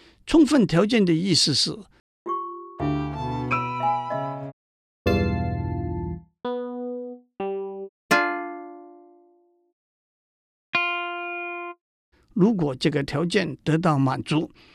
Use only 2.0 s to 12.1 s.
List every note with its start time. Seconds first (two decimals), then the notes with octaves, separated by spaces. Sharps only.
2.26 F4 G4 C#6
2.80 D2 E4 G4 F5
3.16 B2 A5
3.51 B5 E6 D7 D#7
3.80 E5 G#5
4.10 C#3 D#5 E5
5.06 B1 E2 G2 F4 A5 C7
6.45 B3
7.40 G3
8.11 D4 F4 G#5
10.75 F4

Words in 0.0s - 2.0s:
充分条件的意思是，